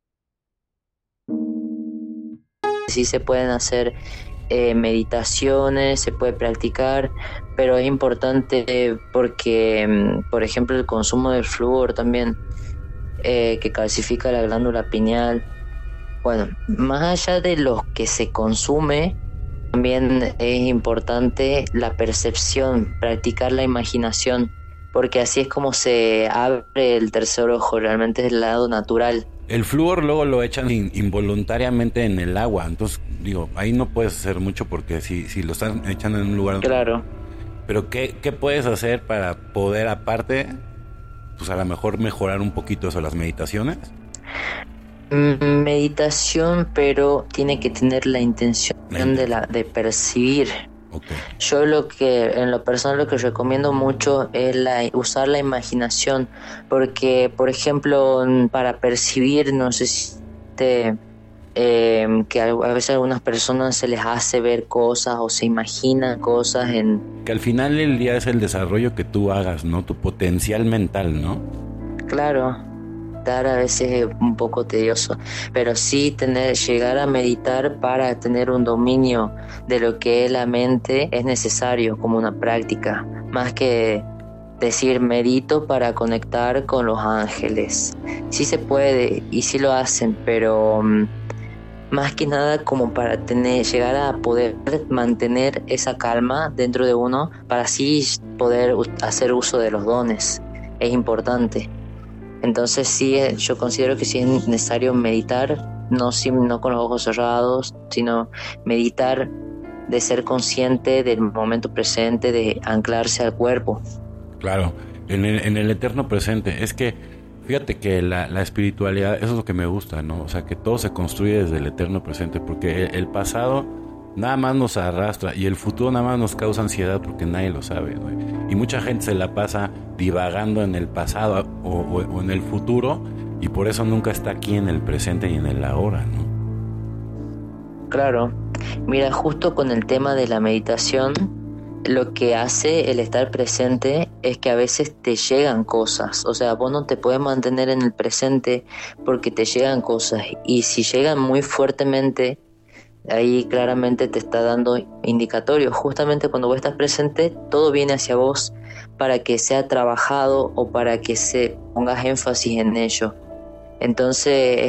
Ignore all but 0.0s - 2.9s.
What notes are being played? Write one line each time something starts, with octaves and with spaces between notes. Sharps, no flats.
A3 A#3 D#4
G#4